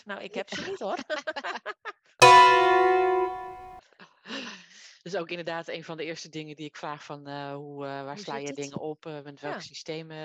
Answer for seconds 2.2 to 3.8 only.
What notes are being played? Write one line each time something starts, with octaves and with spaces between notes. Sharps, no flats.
F4 F#4 B4